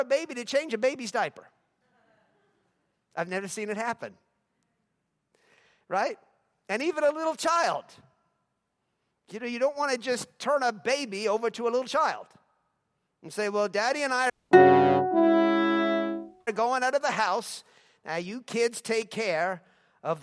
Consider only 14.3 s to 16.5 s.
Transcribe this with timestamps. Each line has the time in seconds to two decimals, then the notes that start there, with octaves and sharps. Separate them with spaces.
14.53 G2 C#3 F#4
15.13 G#3 C#4 E4